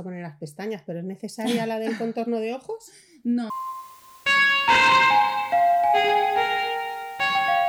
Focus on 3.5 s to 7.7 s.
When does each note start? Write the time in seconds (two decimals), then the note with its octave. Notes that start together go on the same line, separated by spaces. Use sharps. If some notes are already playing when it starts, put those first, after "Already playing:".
Already playing: C6
4.26 C#5
4.68 C5 A#5
4.88 C6
5.10 G#5
5.52 F5
5.84 G#5
5.94 G#4 G5
6.08 G#5
6.22 G5
6.36 A#4 G5
7.20 C#5 G5
7.35 G5
7.48 F5